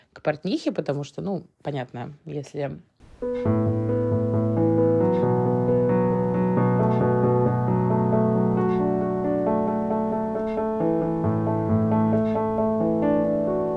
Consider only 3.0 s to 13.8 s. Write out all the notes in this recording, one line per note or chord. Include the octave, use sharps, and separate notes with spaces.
B3
A2
A2
B3
A2
A2
E3
B3
F#3
B2
B3
B3
F#3
B3
F#3
B2
A3
B2
B2
B2
F#3
A3
A3
F#3
F#4
D4
F#4
D4
A3
A3
A3
A3
A3
A3
E3
E3
A2
A3
A2
A3
A3
A3
A3
E3
D4
D4
F#4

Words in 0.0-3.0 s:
к портнихе, потому что, ну, понятно, если